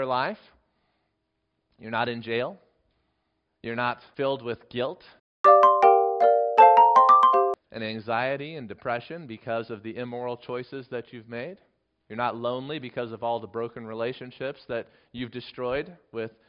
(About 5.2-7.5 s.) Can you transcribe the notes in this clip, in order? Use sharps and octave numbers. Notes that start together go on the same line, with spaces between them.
G4 D5 F5 D6
C6
G4 A#4 F5 G5
A#4 D5 F5
A4 C5 F5 A5
A#5
C5 D#5 G5 C6
D6
C6
G4 C5 F5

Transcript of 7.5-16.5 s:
and anxiety and depression because of the immoral choices that you've made. You're not lonely because of all the broken relationships that you've destroyed with